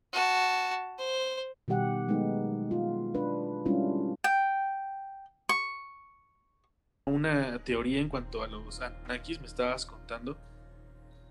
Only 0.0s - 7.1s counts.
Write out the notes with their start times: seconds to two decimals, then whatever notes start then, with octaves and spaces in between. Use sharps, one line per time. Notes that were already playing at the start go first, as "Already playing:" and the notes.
0.13 F#4 A5
0.99 C5
1.68 B2 D#3 G3 G4 F#5
2.08 F#3 G#3 A3 B3 D#4
2.71 F4
3.15 D4 B4
3.65 G3 G#3 C#4 D4 E4 F4
4.24 G5
5.49 C#6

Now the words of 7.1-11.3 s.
Una teoría en cuanto a los Anunnakis, me estabas contando,